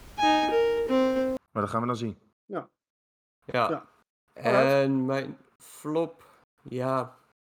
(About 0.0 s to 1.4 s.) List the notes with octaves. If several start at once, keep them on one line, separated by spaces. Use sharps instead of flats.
D#4 G#5
A#4
C4 C5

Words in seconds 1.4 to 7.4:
Maar dat gaan we dan zien. Ja. Ja. En mijn flop, ja.